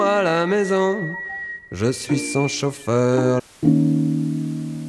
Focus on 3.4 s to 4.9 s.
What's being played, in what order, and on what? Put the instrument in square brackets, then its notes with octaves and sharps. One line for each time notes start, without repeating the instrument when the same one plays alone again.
[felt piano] D#3 A#3 C#4